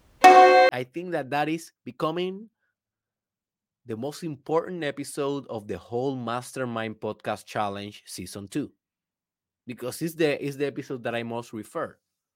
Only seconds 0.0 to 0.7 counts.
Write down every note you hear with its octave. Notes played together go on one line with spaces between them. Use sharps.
F#4 C5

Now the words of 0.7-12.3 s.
I think that that is becoming the most important episode of the whole Mastermind Podcast Challenge Season 2 because it's the it's the episode that I most refer